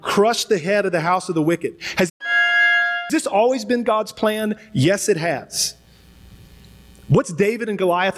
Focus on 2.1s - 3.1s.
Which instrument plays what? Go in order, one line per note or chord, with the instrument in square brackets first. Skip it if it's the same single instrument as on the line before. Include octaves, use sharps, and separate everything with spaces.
[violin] F5 G#6